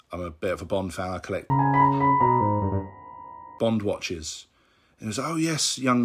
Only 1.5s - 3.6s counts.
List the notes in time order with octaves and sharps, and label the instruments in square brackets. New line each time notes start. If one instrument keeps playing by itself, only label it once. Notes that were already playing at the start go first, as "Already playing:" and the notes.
Already playing: [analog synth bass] C#3 [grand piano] A#5 B5
[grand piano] G#5
B5
A#5
B5
[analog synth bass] B2 [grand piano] A#5
[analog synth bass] G#2
G2
G2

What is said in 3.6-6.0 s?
Bond watches. And he was, oh yes, young